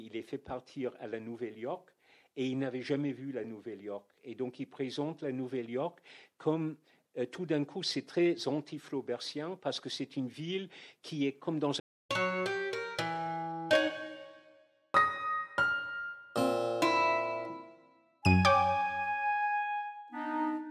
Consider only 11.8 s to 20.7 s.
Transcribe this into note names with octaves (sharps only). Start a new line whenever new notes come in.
F#3 C#5
G4
A#4
E3
D#4 C#5 F#5
D#6 A#6
F6
A#2 C4
E4
F#2 G#5 D#7
C#5 G5 D6
B3 D4 D#4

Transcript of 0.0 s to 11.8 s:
il les fait partir à la Nouvelle-York et il n'avait jamais vu la Nouvelle-York. Et donc il présente la Nouvelle-York comme tout d'un coup, c'est très anti-flaubertien parce que c'est une ville qui est comme dans